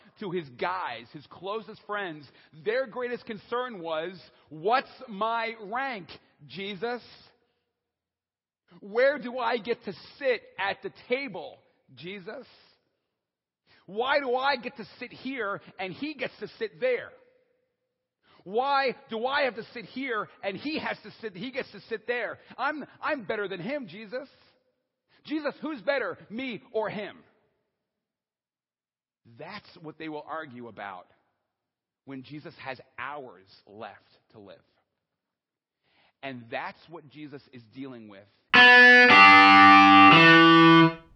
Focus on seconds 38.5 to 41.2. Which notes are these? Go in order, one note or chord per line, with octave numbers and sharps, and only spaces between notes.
B3
D4 G4
E3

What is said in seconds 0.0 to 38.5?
to his guys, his closest friends, their greatest concern was, what's my rank, Jesus? Where do I get to sit at the table, Jesus? Why do I get to sit here and he gets to sit there? Why do I have to sit here and he has to sit, he gets to sit there? I'm, I'm better than him, Jesus. Jesus, who's better, me or him? That's what they will argue about when Jesus has hours left to live. And that's what Jesus is dealing with